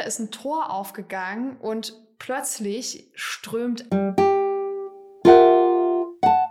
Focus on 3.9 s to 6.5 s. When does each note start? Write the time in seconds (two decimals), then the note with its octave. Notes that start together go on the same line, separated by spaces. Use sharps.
3.91 G3
4.18 G4
5.25 F4 G4 A#4 E5 F#5
6.23 F#5 A5